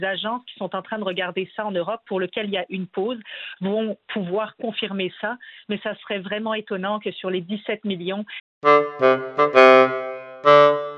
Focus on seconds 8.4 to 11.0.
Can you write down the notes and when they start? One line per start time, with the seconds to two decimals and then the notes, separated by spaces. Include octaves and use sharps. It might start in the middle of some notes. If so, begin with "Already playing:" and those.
8.66 D3
9.02 C3
9.38 D3
9.55 C3
10.46 D3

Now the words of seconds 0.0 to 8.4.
agences qui sont en train de regarder ça en Europe, pour lequel il y a une pause, vont pouvoir confirmer ça. Mais ça serait vraiment étonnant que sur les 17 millions,